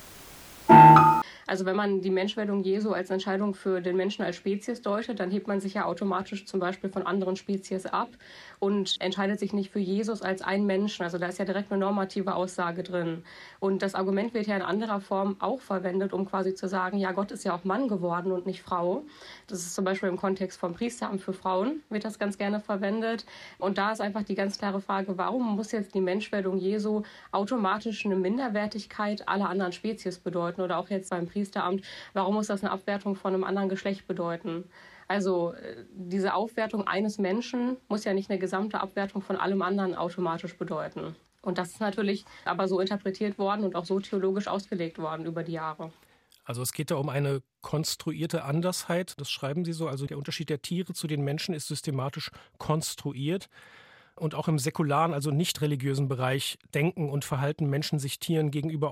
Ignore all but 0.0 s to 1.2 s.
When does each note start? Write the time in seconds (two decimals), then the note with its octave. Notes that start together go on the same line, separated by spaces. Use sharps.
0.69 D#3 A#3 E4 A5
0.96 D#6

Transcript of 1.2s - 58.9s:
Also wenn man die Menschwerdung Jesu als Entscheidung für den Menschen als Spezies deutet, dann hebt man sich ja automatisch zum Beispiel von anderen Spezies ab und entscheidet sich nicht für Jesus als einen Menschen. Also da ist ja direkt eine normative Aussage drin. Und das Argument wird ja in anderer Form auch verwendet, um quasi zu sagen, ja, Gott ist ja auch Mann geworden und nicht Frau. Das ist zum Beispiel im Kontext vom Priesteramt für Frauen wird das ganz gerne verwendet. Und da ist einfach die ganz klare Frage, warum muss jetzt die Menschwerdung Jesu automatisch eine Minderwertigkeit aller anderen Spezies bedeuten oder auch jetzt beim Priesteramt, warum muss das eine Abwertung von einem anderen Geschlecht bedeuten? Also äh, diese Aufwertung eines Menschen muss ja nicht eine gesamte Abwertung von allem anderen automatisch bedeuten. Und das ist natürlich aber so interpretiert worden und auch so theologisch ausgelegt worden über die Jahre. Also es geht da um eine konstruierte Andersheit, das schreiben Sie so. Also der Unterschied der Tiere zu den Menschen ist systematisch konstruiert. Und auch im säkularen, also nicht religiösen Bereich denken und verhalten Menschen sich Tieren gegenüber